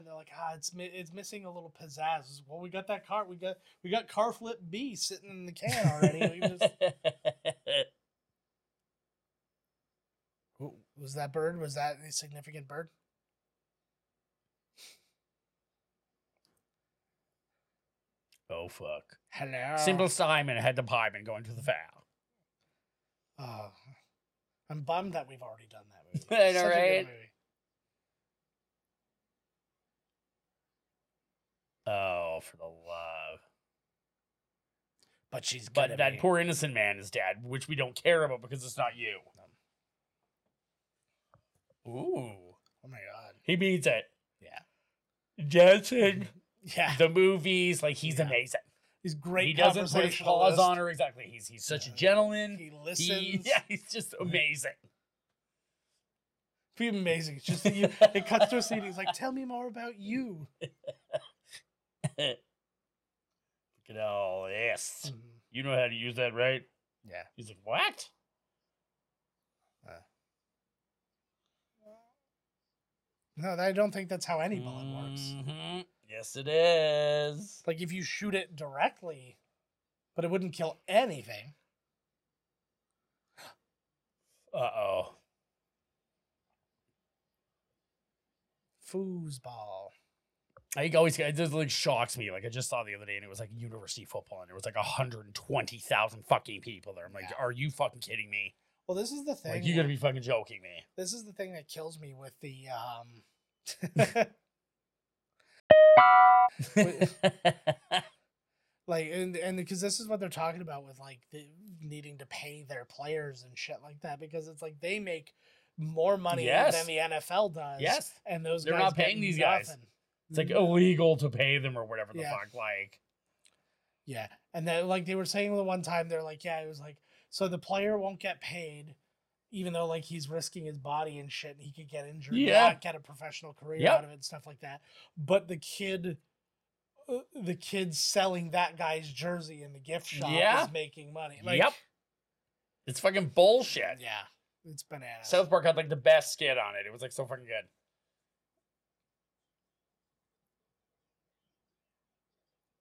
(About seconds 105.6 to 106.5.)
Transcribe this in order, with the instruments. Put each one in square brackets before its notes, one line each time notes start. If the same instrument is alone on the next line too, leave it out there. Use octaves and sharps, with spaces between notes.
[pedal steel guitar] D#5
F#5 B5 D6 E6 F6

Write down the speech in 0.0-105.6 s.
they're like, ah, it's mi- it's missing a little pizzazz. Well, we got that car. We got we got car flip B sitting in the can already. We just- Who- was that bird? Was that a significant bird? oh, fuck. Hello. Simple Simon had the pipeman going to the foul. Oh, I'm bummed that we've already done that movie. I know, a good right? movie. Oh, for the love. But she's But that be. poor innocent man is dead, which we don't care about because it's not you. Ooh. Oh my god. He means it. Yeah. Jensen, Yeah. the movies, like he's Yeah. amazing. He's great. he doesn't put his paws on her. Exactly. He's he's such a gentleman. He He- listens. yeah, he's just amazing. be amazing. It's just you, it cuts to a scene. He's like, "Tell me more about you." Look at all this. Mm, You know how to use that, right? Yeah. He's like, what? No, I don't think that's how any bullet works. Mhm. Yes, it is. Like if you shoot it directly, but it wouldn't kill anything. Uh oh. Foosball. I always it just like shocks me. Like I just saw the other day, and it was like university football, and there was like hundred and twenty thousand fucking people there. I'm like, Yeah. are you fucking kidding me? Well, this is the thing. Like you gotta be fucking joking me. this is the thing that kills me with the um